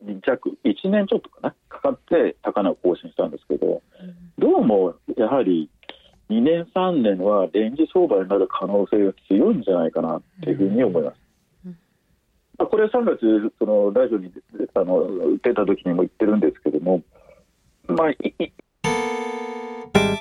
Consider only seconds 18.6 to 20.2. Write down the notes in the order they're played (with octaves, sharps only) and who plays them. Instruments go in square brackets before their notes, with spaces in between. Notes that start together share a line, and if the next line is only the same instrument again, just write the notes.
[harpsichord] A#3 B3 A4
[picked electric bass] G#1 G3 G#3 [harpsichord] E5 A5 D6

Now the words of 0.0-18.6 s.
弱、1年ちょっとかな、かかって高値を更新したんですけど、どうもやはり 2年、3年はレンジ相場になる可能性が強いんじゃないかなっていうふうに思います。まあ、これは3月、そのラジオに あの出た時にも言ってるんですけども、まあ、